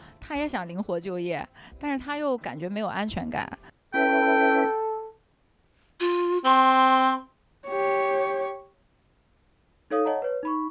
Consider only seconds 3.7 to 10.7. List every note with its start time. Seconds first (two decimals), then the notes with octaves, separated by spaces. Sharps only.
3.94 C#4 E4 A4 B4 G5
6.00 F4
6.45 C4 C6
7.68 G4 C#5
9.91 D#4 A4 C#5 F5 D#6
10.05 C#5 D#5 F#5 A5 A#5
10.22 B4 C#5
10.43 D#4 B5 C#6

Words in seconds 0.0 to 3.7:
他也想灵活就业，但是他又感觉没有安全感。